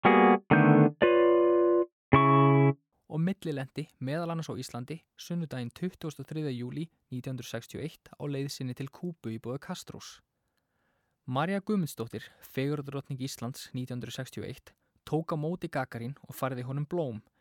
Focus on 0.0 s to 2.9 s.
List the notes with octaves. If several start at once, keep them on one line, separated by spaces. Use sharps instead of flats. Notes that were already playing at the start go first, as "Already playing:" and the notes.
G3 A#3 B3 F#4 G#4
D3 D#3 A3 B3 G6
F4 B4 C#5 D5
C#3 E4 C#6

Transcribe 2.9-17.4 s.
og millilendi meðal annars á Íslandi sunnudaginn 23. júli 1961 á leiðsynni til Kúbu í bóðu Kastrós. Marja Gumundsdóttir, fegurðurotning Íslands 1961, tók á móti Gagarin og farði honum blóm